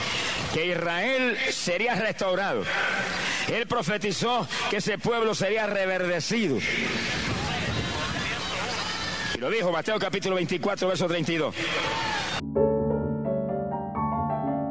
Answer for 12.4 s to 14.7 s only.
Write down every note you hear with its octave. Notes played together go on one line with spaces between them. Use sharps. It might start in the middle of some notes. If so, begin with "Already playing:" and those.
Already playing: D2 C#3
D2 A4 C#5
D2
A#4 D5
D2
G3 C#5 E5
G3 D5 F5
G3 G5 A#5
D2 A5 C#6
F5 A5
D2
E5 G5
C#3
D5 F5